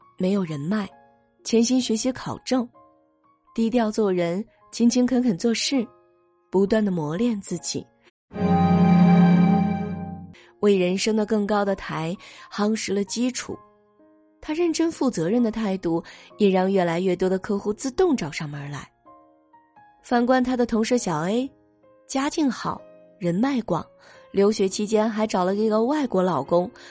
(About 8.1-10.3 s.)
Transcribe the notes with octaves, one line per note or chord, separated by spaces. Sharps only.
F#2 D#3 F3 G#3 G5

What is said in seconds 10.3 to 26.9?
为人生的更高的台夯实了基础。他认真负责任的态度，也让越来越多的客户自动找上门来。反观他的同事小 A，家境好，人脉广，留学期间还找了一个外国老公，